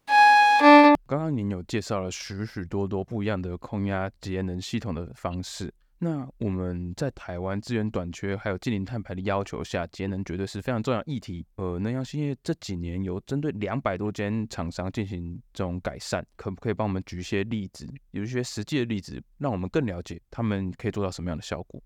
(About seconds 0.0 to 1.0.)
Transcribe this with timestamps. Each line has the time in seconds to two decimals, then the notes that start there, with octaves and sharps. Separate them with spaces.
0.10 G#5
0.62 D4